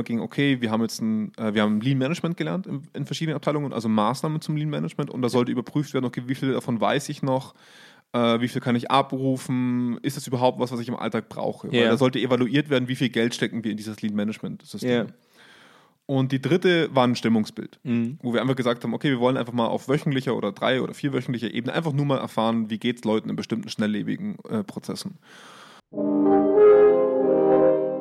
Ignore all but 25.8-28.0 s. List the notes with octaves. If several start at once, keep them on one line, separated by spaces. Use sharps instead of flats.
C3 D#3 G#3 D4
G4
C3 F3 C4 G#4
D#3 G3 C4
C5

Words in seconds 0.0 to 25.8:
ging, okay, wir haben jetzt ein, äh, wir haben Lean Management gelernt in, in verschiedenen Abteilungen, also Maßnahmen zum Lean Management und da sollte überprüft werden, okay, wie viel davon weiß ich noch, äh, wie viel kann ich abrufen, ist das überhaupt was, was ich im Alltag brauche? Weil Ja. da sollte evaluiert werden, wie viel Geld stecken wir in dieses Lean Management-System. Ja. Und die dritte war ein Stimmungsbild, wo wir einfach gesagt haben, okay, wir wollen einfach mal auf wöchentlicher oder drei- oder vierwöchentlicher Ebene einfach nur mal erfahren, wie geht es Leuten in bestimmten schnelllebigen äh, Prozessen.